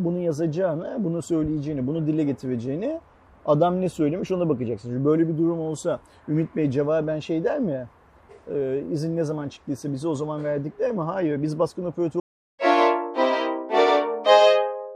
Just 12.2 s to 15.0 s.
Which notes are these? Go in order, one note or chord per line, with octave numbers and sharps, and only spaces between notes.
D4 F4 A#4 C#5 E5
C4 E4 G4 A#4 D#5
A3 D4 F#4 A#4 D5
G#4 C5 D#5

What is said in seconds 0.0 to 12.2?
Bunu yazacağını, bunu söyleyeceğini, bunu dile getireceğini adam ne söylemiş ona bakacaksın. Çünkü böyle bir durum olsa Ümit Bey cevaben şey der mi? Ee, izin ne zaman çıktıysa bize o zaman verdik der mi? Hayır biz baskın operatör